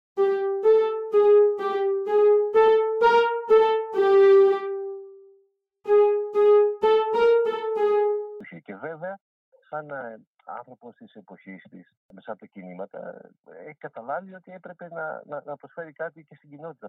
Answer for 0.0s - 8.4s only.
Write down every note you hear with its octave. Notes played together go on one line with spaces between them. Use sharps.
G4
A4
G#4
G4
G#4
A4
A#4
A4
G4
G#4
G#4
A4
A#4
A4
G#4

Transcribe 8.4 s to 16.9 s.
είχε. Και βέβαια σαν ε, άνθρωπος της εποχής της, μέσα από τα κινήματα, έχει καταλάβει ότι έπρεπε να, να, να προσφέρει κάτι και στην κοινότητα